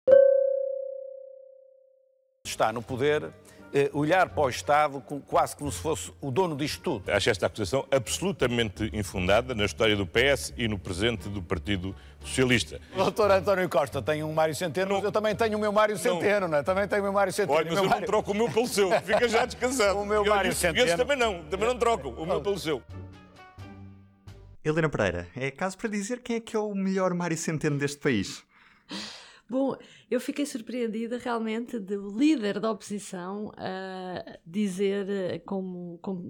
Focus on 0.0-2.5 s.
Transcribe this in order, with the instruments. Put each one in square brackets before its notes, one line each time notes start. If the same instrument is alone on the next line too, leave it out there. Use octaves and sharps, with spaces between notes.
[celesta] C5 C#5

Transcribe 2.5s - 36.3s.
está no poder olhar para o Estado quase como se fosse o dono disto tudo. Acho esta acusação absolutamente infundada na história do PS e no presente do Partido Socialista. O doutor António Costa tem um Mário Centeno, não, eu também tenho o meu Mário Centeno, não. é? Também tenho o meu Mário Centeno. Olha, mas eu Mário... não troco o meu pelo seu, fica já descansado. o meu e Mário Centeno. também não, também não trocam, o meu pelo seu. Helena Pereira, é caso para dizer quem é que é o melhor Mário Centeno deste país? Bom, eu fiquei surpreendida realmente do líder da oposição uh, dizer eh, como, como